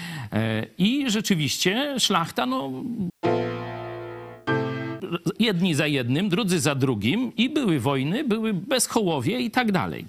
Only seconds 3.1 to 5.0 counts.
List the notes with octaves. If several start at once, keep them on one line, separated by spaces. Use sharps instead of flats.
A#1 B3 F4 A4
A2 C3 A4 D6 G6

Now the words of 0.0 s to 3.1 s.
E, I rzeczywiście szlachta, no,